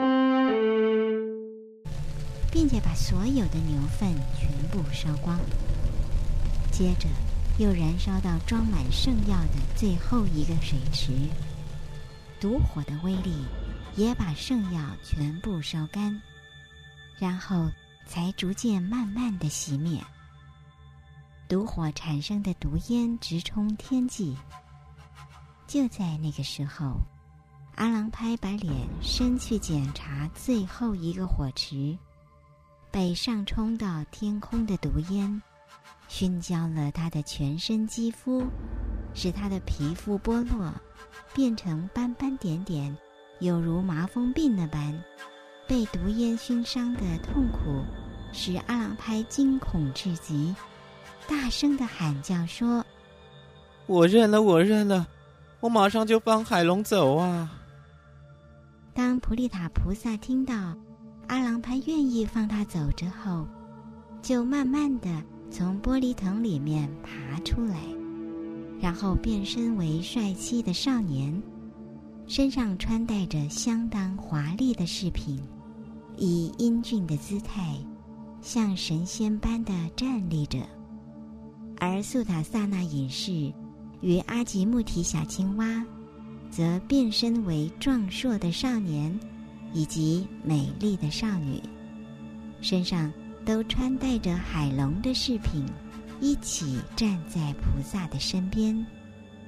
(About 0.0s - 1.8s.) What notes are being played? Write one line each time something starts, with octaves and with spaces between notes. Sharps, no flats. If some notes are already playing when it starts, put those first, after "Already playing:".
Already playing: C4
A3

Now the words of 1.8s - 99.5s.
并且把所有的牛粪全部烧光。接着又燃烧到装满圣药的最后一个水池，毒火的威力也把圣药全部烧干，然后才逐渐慢慢的熄灭。毒火产生的毒烟直冲天际。就在那个时候。阿郎拍把脸伸去检查最后一个火池，被上冲到天空的毒烟熏焦了他的全身肌肤，使他的皮肤剥落，变成斑斑点点，有如麻风病那般。被毒烟熏伤的痛苦，使阿郎拍惊恐至极，大声的喊叫说：“我认了，我认了，我马上就放海龙走啊！”当普利塔菩萨听到阿郎拍愿意放他走之后，就慢慢的从玻璃藤里面爬出来，然后变身为帅气的少年，身上穿戴着相当华丽的饰品，以英俊的姿态，像神仙般的站立着。而素塔萨那隐士与阿吉木提小青蛙。则变身为壮硕的少年，以及美丽的少女，身上都穿戴着海龙的饰品，一起站在菩萨的身边。